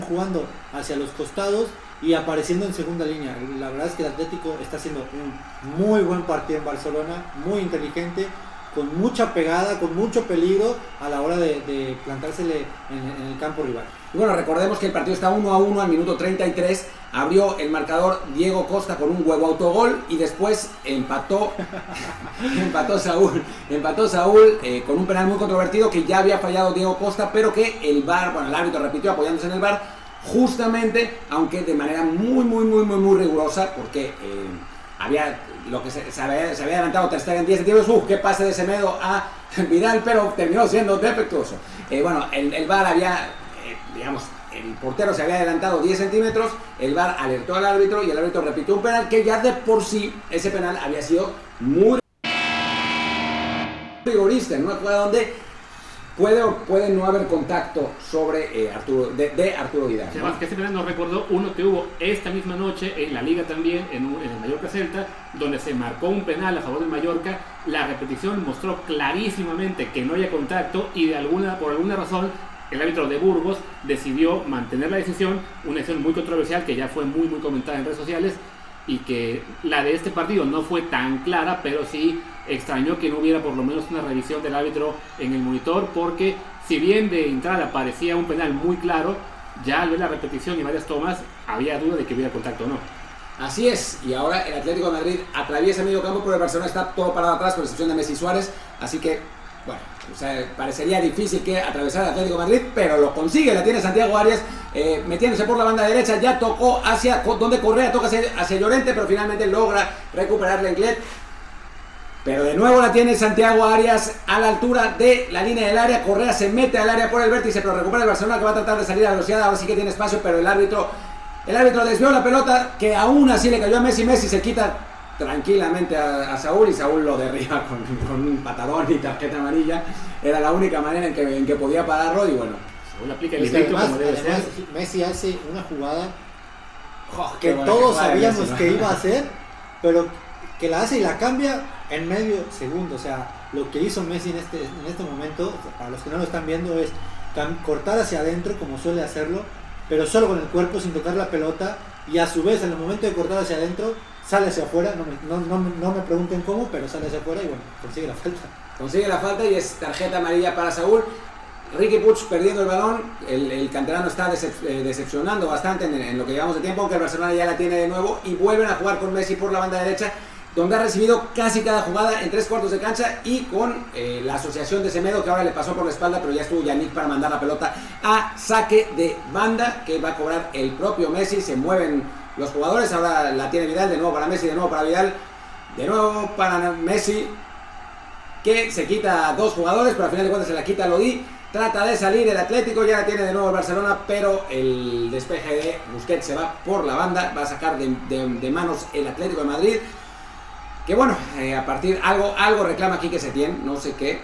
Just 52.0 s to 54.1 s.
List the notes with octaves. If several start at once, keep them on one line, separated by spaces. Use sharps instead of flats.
D#2 E4